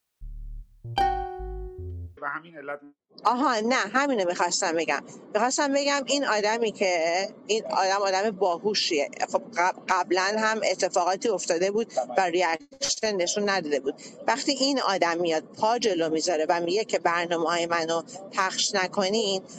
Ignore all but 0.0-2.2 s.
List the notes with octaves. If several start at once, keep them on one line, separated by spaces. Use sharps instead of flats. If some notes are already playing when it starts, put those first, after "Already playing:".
D1
A#2
G#1 F#4 G5
G#1
F2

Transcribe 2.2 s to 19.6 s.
به همین علت آها نه همینو می‌خواستم بگم. می‌خواستم بگم این آدمی که این آدم آدم باهوشیه. خب قب- قبلا هم اتفاقاتی افتاده بود و ریاکشن نشون نداده بود. وقتی این آدم میاد پا جلو می‌ذاره و میگه که برنامه های منو پخش نکنین